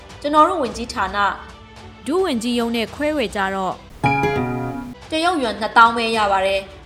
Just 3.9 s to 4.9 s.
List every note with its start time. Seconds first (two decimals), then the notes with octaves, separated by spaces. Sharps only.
4.04 C#3 G#5 D7
4.23 G#4
4.36 B2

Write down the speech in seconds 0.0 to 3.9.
ကျွန်တော်တို့ဝင်ကြီးဌာနဒုဝင်ကြီးရုံးနဲ့ခွဲဝေကြတော့